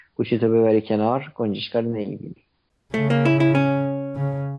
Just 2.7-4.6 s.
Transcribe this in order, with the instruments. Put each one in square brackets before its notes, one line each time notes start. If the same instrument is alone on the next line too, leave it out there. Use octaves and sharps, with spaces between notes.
[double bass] C#3 [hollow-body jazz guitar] A3
[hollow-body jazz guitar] A#3
E4
E4
C#4
[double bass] C#3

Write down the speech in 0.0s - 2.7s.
گوشی تو ببری کنار گنجشکا رو نمی‌بینی.